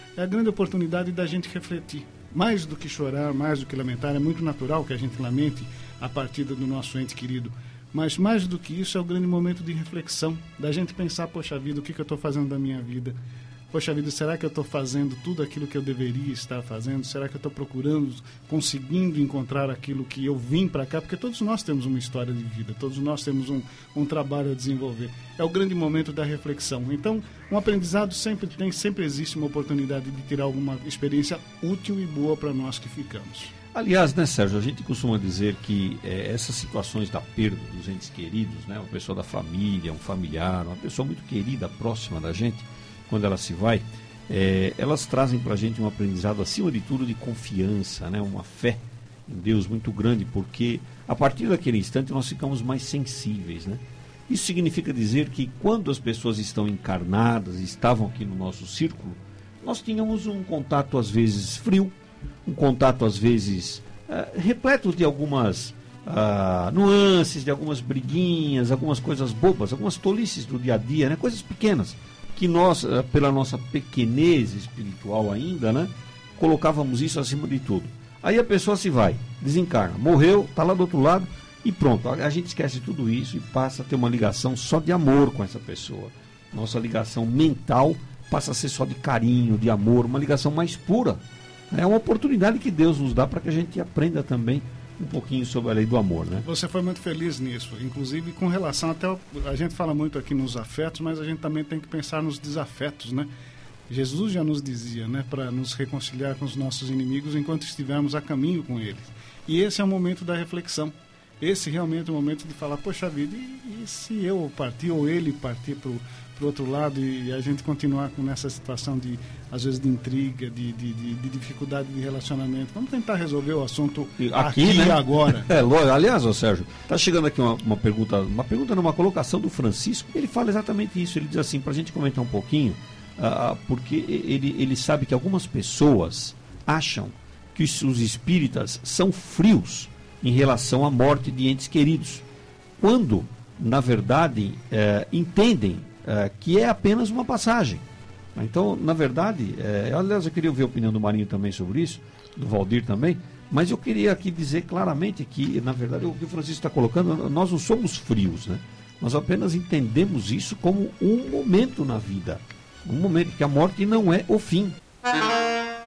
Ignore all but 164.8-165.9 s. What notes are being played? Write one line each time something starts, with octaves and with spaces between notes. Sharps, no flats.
B3
D#3
A3
A#3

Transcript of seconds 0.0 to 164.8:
é a grande oportunidade da gente refletir. Mais do que chorar, mais do que lamentar, é muito natural que a gente lamente a partida do nosso ente querido. Mas mais do que isso, é o grande momento de reflexão, da gente pensar, poxa vida, o que, que eu estou fazendo da minha vida? Poxa vida, será que eu estou fazendo tudo aquilo que eu deveria estar fazendo? Será que eu estou procurando, conseguindo encontrar aquilo que eu vim para cá? Porque todos nós temos uma história de vida, todos nós temos um, um trabalho a desenvolver. É o grande momento da reflexão. Então, um aprendizado sempre tem, sempre existe uma oportunidade de tirar alguma experiência útil e boa para nós que ficamos. Aliás, né, Sérgio, a gente costuma dizer que é, essas situações da perda dos entes queridos, né, uma pessoa da família, um familiar, uma pessoa muito querida, próxima da gente, quando ela se vai, é, elas trazem para a gente um aprendizado, acima de tudo, de confiança, né? uma fé em Deus muito grande, porque a partir daquele instante nós ficamos mais sensíveis. Né? Isso significa dizer que quando as pessoas estão encarnadas, estavam aqui no nosso círculo, nós tínhamos um contato às vezes frio, um contato às vezes uh, repleto de algumas uh, nuances, de algumas briguinhas, algumas coisas bobas, algumas tolices do dia a dia, né? coisas pequenas que nós, eh, pela nossa pequenez espiritual ainda, né, colocávamos isso acima de tudo. Aí a pessoa se vai, desencarna, morreu, está lá do outro lado e pronto. A, gente esquece tudo isso e passa a ter uma ligação só de amor com essa pessoa. Nossa ligação mental passa a ser só de carinho, de amor, uma ligação mais pura. É uma oportunidade que Deus nos dá para que a gente aprenda também um pouquinho sobre a lei do amor, né? Você foi muito feliz nisso, inclusive com relação até a gente fala muito aqui nos afetos, mas a gente também tem que pensar nos desafetos, né? Jesus já nos dizia, né, para nos reconciliar com os nossos inimigos enquanto estivermos a caminho com eles. E esse é o momento da reflexão. Esse realmente é o momento de falar, poxa vida, e, e se eu partir ou ele partir para para o outro lado e a gente continuar com essa situação de, às vezes, de intriga, de, de, de, de dificuldade de relacionamento. Vamos tentar resolver o assunto aqui, aqui né? e agora. É, lógico. Aliás, ô Sérgio, está chegando aqui uma, uma pergunta, uma pergunta numa colocação do Francisco. Ele fala exatamente isso. Ele diz assim, para a gente comentar um pouquinho, uh, porque ele, ele sabe que algumas pessoas acham que os, os espíritas são frios em relação à morte de entes queridos, quando, na verdade, uh, entendem é, que é apenas uma passagem. Então, na verdade, é, aliás, eu queria ouvir a opinião do Marinho também sobre isso, do Valdir também, mas eu queria aqui dizer claramente que, na verdade, o que o Francisco está colocando, nós não somos frios, né? Nós apenas entendemos isso como um momento na vida. Um momento que a morte não é o fim.